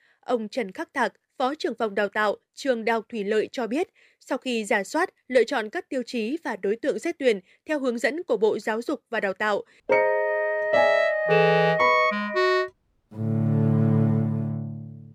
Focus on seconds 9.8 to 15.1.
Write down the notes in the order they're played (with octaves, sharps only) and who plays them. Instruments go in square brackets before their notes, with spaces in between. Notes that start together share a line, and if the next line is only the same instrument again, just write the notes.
[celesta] G#4 A#5 [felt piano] C5 C#7 [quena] D#5
[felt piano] D5 G#5 [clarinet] E5
[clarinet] E3 [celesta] G#4 A4 E7
[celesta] B4 [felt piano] B5 [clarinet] C#6
[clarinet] G#3 [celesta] D7
[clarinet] F#4
[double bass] A2 D3